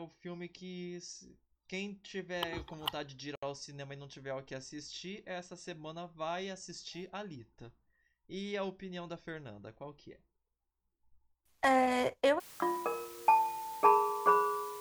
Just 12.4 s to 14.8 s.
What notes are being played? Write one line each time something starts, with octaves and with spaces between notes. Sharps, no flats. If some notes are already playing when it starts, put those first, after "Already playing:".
F4 E6
A#4
A5
G#4 A#4 A5 B5
G#4 C5 B5